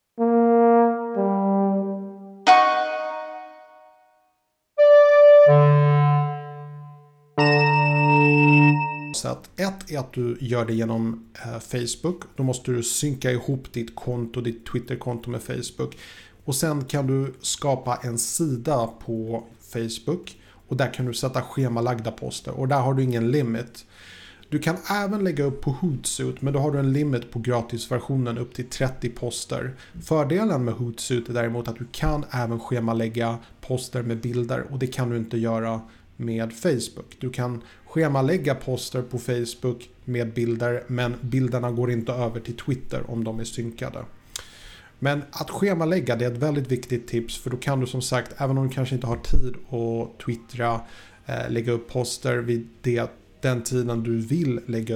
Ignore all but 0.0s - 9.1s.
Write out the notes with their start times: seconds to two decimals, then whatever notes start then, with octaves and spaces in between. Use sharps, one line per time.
0.19 A#3
1.16 G3
2.47 D#4 F#5 C#6
4.79 D5
5.48 D3
7.38 D3 A#5 E7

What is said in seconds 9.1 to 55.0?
sätt. Ett är att du gör det genom eh, Facebook. Då måste du synka ihop ditt konto, ditt Twitter-konto med Facebook. Och sen kan du skapa en sida på Facebook och där kan du sätta schemalagda poster och där har du ingen limit. Du kan även lägga upp på Hootsuite men då har du en limit på gratisversionen upp till 30 poster. Fördelen med Hootsuite är däremot att du kan även schemalägga poster med bilder och det kan du inte göra med Facebook. Du kan schemalägga poster på Facebook med bilder men bilderna går inte över till Twitter om de är synkade. Men att schemalägga det är ett väldigt viktigt tips för då kan du som sagt, även om du kanske inte har tid att twittra, eh, lägga upp poster vid det den tiden du vill lägga